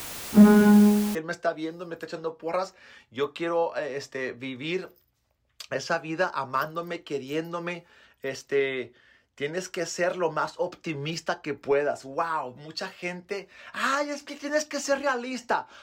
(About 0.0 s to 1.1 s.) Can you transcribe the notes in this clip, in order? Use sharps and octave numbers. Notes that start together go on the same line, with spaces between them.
G#3